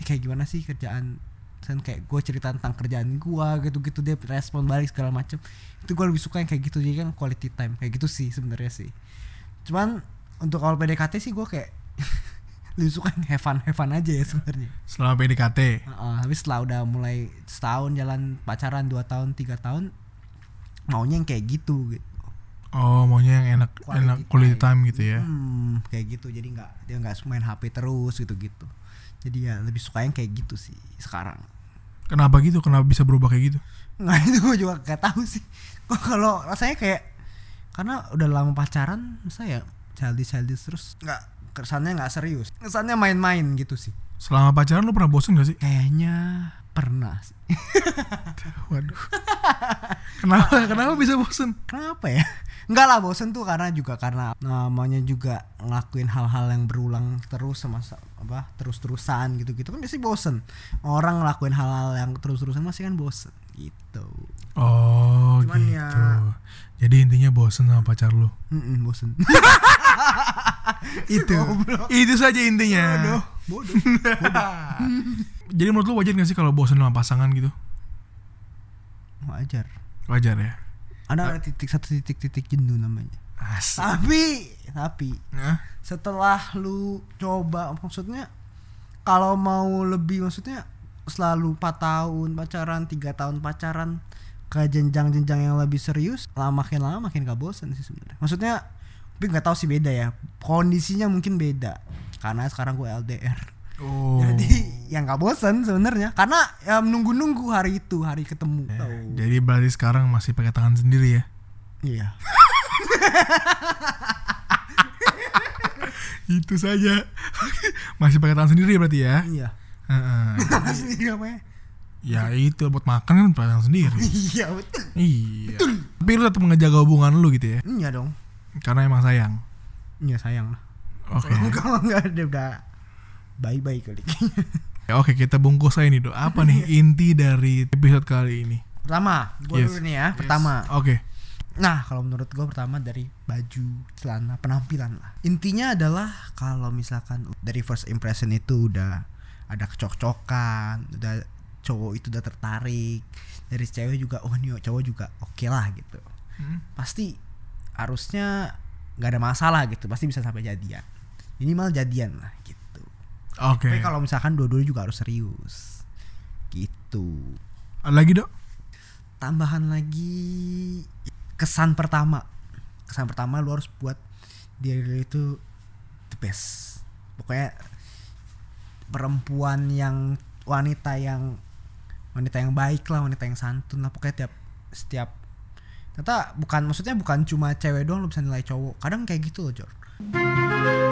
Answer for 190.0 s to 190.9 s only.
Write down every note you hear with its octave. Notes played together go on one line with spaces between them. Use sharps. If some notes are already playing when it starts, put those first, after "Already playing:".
Already playing: G#3
C3 F4
C3 F4
G#4
C4
C5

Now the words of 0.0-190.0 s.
kayak gimana sih kerjaan? Misalkan kayak gue cerita tentang kerjaan gua gitu-gitu dia respon balik segala macem. Itu gue lebih suka yang kayak gitu jadi kan quality time kayak gitu sih sebenarnya sih. Cuman untuk kalau PDKT sih gue kayak lebih suka yang have fun have fun aja ya sebenarnya. Selama PDKT. Heeh, tapi setelah udah mulai setahun jalan pacaran dua tahun tiga tahun maunya yang kayak gitu gitu. Oh, maunya yang enak, Quality enak quality time gitu ya. Hmm, kayak gitu jadi nggak dia nggak main HP terus gitu gitu. Jadi ya lebih suka yang kayak gitu sih sekarang. Kenapa gitu? Kenapa bisa berubah kayak gitu? Nggak itu gue juga gak tahu sih. Kok kalau rasanya kayak karena udah lama pacaran, saya childish childish terus nggak kesannya nggak serius. Kesannya main-main gitu sih. Selama pacaran lu pernah bosen gak sih? Kayaknya pernah sih. Waduh. kenapa? Kenapa bisa bosen? Kenapa ya? Enggak lah bosen tuh karena juga karena namanya juga ngelakuin hal-hal yang berulang terus sama sa- apa terus-terusan gitu-gitu kan pasti bosen. Orang ngelakuin hal-hal yang terus-terusan masih kan bosen gitu. Oh, Cuman gitu. ya- Jadi intinya bosen sama pacar lu. Mm-mm, bosen. itu. itu saja intinya. Bodoh. Jadi menurut lu wajar gak sih kalau bosen sama pasangan gitu? Wajar. Wajar ya. Ada ada titik satu titik titik jenuh namanya. Asik. Tapi tapi Nah, setelah lu coba maksudnya kalau mau lebih maksudnya selalu 4 tahun pacaran tiga tahun pacaran ke jenjang-jenjang yang lebih serius lama makin lama makin gak bosan sih sebenarnya maksudnya tapi nggak tahu sih beda ya kondisinya mungkin beda karena sekarang gue LDR oh. jadi yang gak bosan sebenarnya karena ya menunggu-nunggu hari itu hari ketemu Ya, Tahu. Jadi berarti sekarang masih pakai tangan sendiri ya? iya Itu saja. masih pakai tangan sendiri berarti ya? iya Heeh. asli namanya ya itu buat makan kan pakai tangan sendiri. iya betul iya. Tapi lu tetap mengejaga hubungan lu gitu ya? iya dong Karena emang sayang. iya sayang lah Oke. kalau nggak ada udah bye bye kali Ya, Oke, kita bungkus aja nih, Dok. Apa nih inti dari episode kali ini? pertama gue Yes. dulu nih ya pertama Oke. nah kalau menurut gue pertama dari baju celana penampilan lah intinya adalah kalau misalkan dari first impression itu udah ada kecocokkan udah cowok itu udah tertarik dari cewek juga oh nih cowok juga oke lah gitu Hmm. pasti harusnya nggak ada masalah gitu pasti bisa sampai jadian minimal jadian lah gitu Oke. tapi kalau misalkan dua-duanya juga harus serius. Gitu. Ada lagi, Dok? tambahan lagi kesan pertama. Kesan pertama lu harus buat diri lu itu the best. Pokoknya perempuan yang wanita yang wanita yang baik lah wanita yang santun lah. Pokoknya tiap setiap ternyata bukan maksudnya bukan cuma cewek doang lu bisa nilai cowok. Kadang kayak gitu loh Jor.